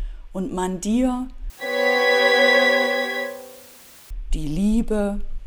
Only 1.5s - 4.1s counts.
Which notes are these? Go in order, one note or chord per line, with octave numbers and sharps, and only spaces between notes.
B3 G4 C5 C#5 G#6 B6